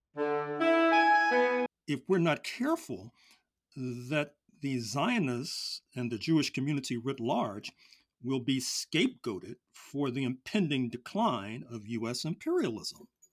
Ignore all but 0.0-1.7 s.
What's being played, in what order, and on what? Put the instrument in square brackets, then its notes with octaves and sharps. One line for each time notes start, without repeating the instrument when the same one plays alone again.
[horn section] D3
E4
G#5
B3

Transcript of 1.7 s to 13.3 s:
if we're not careful, that the Zionists and the Jewish community writ large will be scapegoated for the impending decline of U.S. imperialism,